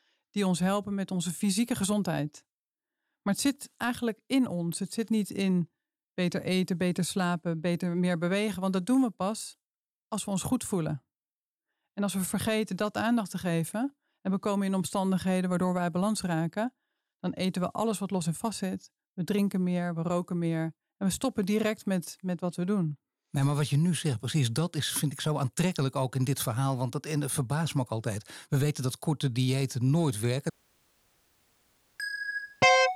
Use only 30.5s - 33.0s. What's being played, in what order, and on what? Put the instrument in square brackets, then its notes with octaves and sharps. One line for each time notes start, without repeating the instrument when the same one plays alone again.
[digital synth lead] G#6
[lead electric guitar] C5 [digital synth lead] F#5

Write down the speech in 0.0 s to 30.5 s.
die ons helpen met onze fysieke gezondheid. Maar het zit eigenlijk in ons. Het zit niet in beter eten, beter slapen, beter meer bewegen. Want dat doen we pas als we ons goed voelen. En als we vergeten dat aandacht te geven en we komen in omstandigheden waardoor we uit balans raken, dan eten we alles wat los en vast zit. We drinken meer, we roken meer en we stoppen direct met, met wat we doen. Nee, maar wat je nu zegt, precies, dat is, vind ik zo aantrekkelijk ook in dit verhaal. Want dat en, verbaast me ook altijd. We weten dat korte diëten nooit werken.